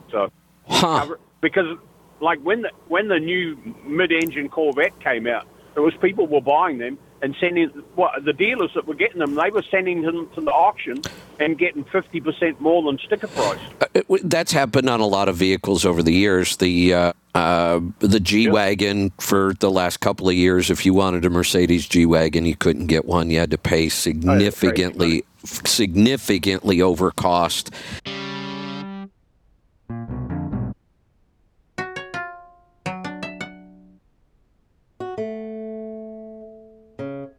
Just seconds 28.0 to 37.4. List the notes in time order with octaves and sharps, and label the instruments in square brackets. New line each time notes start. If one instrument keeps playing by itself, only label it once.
[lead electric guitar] C#3 [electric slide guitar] G3
[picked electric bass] A#2
C2 B2
F2 D3
A#1 G#2 B2 G3
[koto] F#4
C#5
F4
F#3
D4
E5
F#5
[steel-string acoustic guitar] F#4
A3
C#3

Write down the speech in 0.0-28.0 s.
so Huh. because like when the when the new mid-engine Corvette came out, there was people were buying them and sending what the dealers that were getting them, they were sending them to the auction and getting fifty percent more than sticker price. Uh, it That's happened on a lot of vehicles over the years. The uh, uh, the G wagon for the last couple of years. If you wanted a Mercedes G wagon, you couldn't get one. You had to pay significantly, significantly over cost.